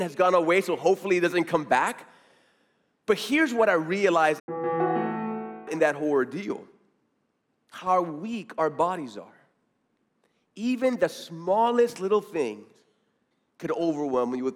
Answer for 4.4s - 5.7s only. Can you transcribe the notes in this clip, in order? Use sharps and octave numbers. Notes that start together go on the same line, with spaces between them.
E3
E3
F#4
A3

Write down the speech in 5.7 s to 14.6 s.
in that whole ordeal how weak our bodies are. Even the smallest little things could overwhelm you with